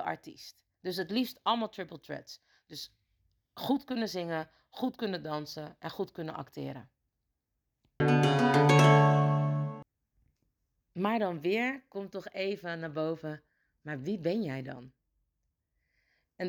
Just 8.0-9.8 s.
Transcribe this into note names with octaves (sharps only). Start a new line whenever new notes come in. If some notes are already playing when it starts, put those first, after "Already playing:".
Already playing: B2 D3
B3
C#3
B3
D3
D3 C#5
E5
A3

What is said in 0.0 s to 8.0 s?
artiest. Dus het liefst allemaal triple threats. Dus goed kunnen zingen, goed kunnen dansen en goed kunnen acteren.